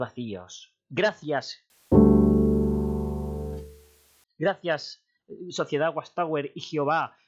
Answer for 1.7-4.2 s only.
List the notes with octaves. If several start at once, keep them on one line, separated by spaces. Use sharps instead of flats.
D2 G3 A3